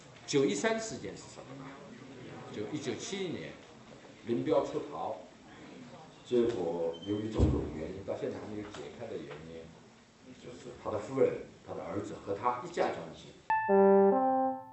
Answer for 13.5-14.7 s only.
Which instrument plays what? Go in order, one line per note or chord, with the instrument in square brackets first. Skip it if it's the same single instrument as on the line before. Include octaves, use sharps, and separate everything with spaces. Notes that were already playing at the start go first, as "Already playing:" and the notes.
Already playing: [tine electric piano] A5
[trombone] G3
C4